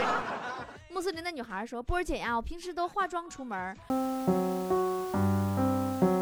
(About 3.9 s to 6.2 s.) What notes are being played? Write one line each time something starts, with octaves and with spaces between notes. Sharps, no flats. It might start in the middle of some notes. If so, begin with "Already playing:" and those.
Already playing: C4
F#3
F#4
G2
C4
F#3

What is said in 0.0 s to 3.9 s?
穆斯林的女孩说：“波儿姐呀，我平时都化妆出门，